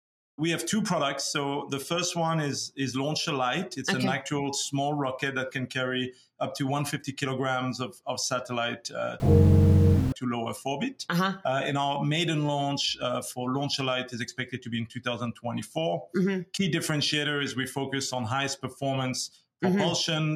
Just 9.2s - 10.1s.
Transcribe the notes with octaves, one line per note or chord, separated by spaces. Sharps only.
F#1 F#2 D#3 G#3
C3